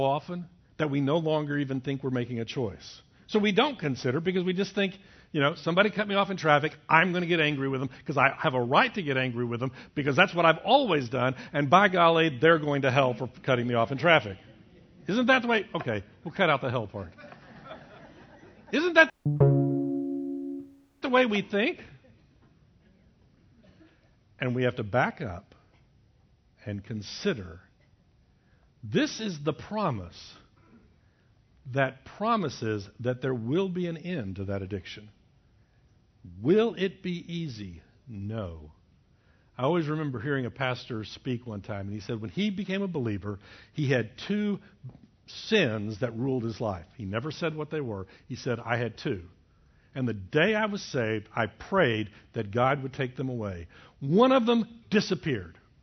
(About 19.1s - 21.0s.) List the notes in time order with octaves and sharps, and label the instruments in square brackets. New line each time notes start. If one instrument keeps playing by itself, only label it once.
[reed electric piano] D3
[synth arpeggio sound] C#3 [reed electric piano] C#4 F4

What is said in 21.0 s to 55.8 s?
the way we think? And we have to back up and consider this is the promise that promises that there will be an end to that addiction. Will it be easy? No. I always remember hearing a pastor speak one time, and he said when he became a believer, he had two sins that ruled his life. He never said what they were. He said, I had two. And the day I was saved, I prayed that God would take them away. One of them disappeared.